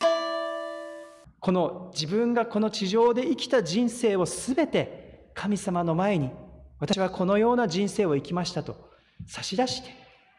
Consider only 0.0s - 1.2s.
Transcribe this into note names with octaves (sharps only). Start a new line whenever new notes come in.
E4 D5